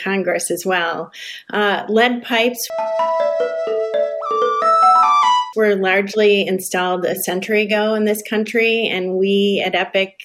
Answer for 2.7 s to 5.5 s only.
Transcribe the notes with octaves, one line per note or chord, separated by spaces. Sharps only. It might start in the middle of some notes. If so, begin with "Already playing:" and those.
Already playing: E5
A5
B5
D5
B4
A4
D5
E6
D6
A4
B4
E5 E6
F#5
B5
A5 D6
A5 B5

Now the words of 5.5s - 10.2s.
were largely installed a century ago in this country, and we at EPIC